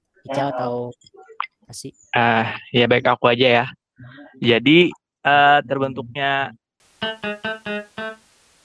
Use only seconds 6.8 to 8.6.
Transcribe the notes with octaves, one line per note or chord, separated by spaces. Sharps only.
A3
G#3
A3
G#3
A3